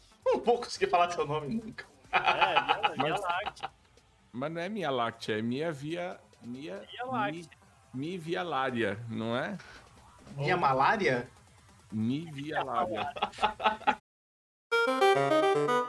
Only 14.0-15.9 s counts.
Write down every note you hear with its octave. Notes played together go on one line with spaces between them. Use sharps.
A#4
C4
G4
C#3
D#4
G4
D3
B3